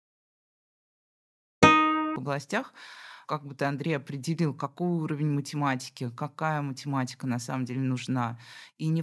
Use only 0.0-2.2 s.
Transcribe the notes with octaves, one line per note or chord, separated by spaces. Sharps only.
D#4